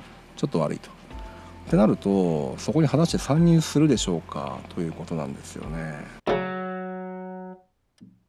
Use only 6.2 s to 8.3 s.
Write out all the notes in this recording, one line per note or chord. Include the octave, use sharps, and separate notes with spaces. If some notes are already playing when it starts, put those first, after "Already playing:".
D2 C#3 F#3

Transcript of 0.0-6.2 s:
ちょっと悪いと。ってなるとそこに果たして参入するでしょうか？ということなんですよね。